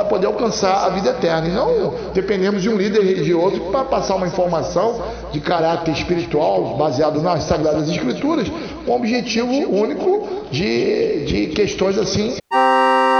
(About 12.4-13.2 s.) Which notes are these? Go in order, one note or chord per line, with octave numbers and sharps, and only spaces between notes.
C4 G4 A#5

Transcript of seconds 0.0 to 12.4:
poder alcançar a vida eterna. E não dependemos de um líder religioso para passar uma informação de caráter espiritual baseado nas Sagradas Escrituras, um objetivo único de, de questões assim